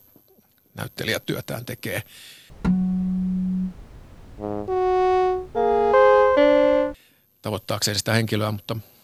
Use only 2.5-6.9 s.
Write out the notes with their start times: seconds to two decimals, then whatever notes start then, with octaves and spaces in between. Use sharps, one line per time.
2.65 F#3
4.40 G#2
4.69 F#4
5.56 A#3 G#4
5.93 C5
6.37 D4 C5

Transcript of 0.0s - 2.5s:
näyttelijä työtään tekee